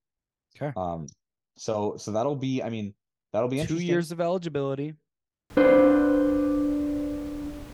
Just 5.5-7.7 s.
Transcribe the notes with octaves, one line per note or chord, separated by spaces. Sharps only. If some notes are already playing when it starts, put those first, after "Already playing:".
D4 B4 C5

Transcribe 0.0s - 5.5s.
Okay. Um. So so that'll be. I mean, that'll be Two years of eligibility.